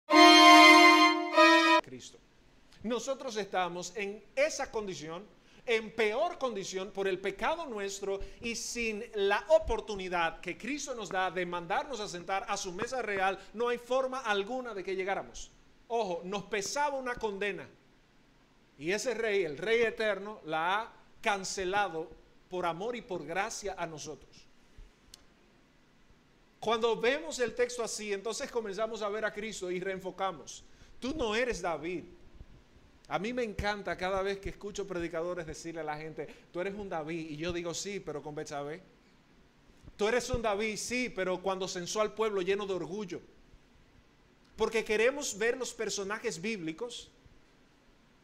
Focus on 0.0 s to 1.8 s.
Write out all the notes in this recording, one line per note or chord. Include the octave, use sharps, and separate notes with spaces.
D#4 F4 C6
E4 D#5